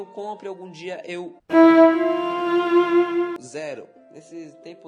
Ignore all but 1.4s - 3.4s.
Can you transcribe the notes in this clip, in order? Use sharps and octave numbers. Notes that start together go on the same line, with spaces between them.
E4
F4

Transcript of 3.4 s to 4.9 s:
zero. Nesse tempo